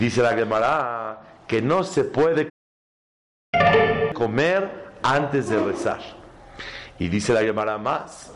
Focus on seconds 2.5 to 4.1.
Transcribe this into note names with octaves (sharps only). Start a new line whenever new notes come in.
F5
D5
A5
A4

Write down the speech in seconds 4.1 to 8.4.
comer antes de rezar. Y dice la Gemara más,